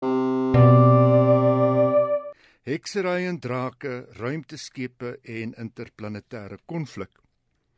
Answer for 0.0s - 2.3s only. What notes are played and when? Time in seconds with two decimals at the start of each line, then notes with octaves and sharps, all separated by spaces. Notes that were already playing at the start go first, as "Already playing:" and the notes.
0.02 C3
0.54 B2 D5